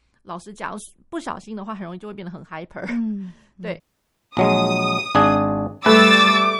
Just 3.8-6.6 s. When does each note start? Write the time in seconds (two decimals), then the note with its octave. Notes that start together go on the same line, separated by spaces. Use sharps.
4.37 A#1 F#3 G#3 D#6
5.15 G#1 D4 G#4
5.86 G3 A3 B4 D6 E6 A6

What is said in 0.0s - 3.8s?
老实讲，不小心的话，很容易就会变得很 hyper。嗯， 对。